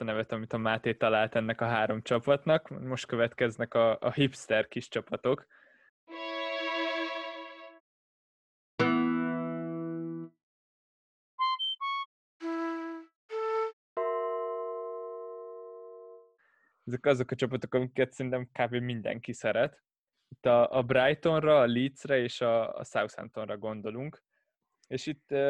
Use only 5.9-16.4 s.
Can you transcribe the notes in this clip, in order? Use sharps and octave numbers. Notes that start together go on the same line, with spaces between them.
E4 C#5
E3 B3
C6
G7
C#6
E4
A4
F#4 A#4 E5 C6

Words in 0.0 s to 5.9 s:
a nevet, amit a Máté talált ennek a három csapatnak. Most következnek a, a hipster kis csapatok.